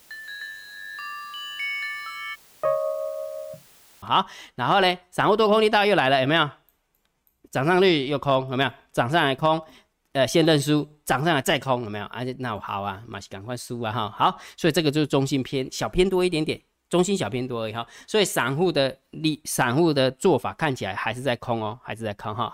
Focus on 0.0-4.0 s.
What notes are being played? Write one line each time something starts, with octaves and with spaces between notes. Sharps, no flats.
A6
G#6
A6
D6
F#7
C#7
A6
E6
C#5 D#5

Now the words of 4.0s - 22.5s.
好，然后呢，散户多空力道又来了，有没有？涨上率又空，有没有？涨上来空，呃，先认输，涨上来再空，有没有？而且那我好啊，马上赶快输啊哈。好，所以这个就是中性偏小偏多一点点，中心小偏多而已哈。所以散户的利，散户的做法看起来还是在空哦，还是在空哈。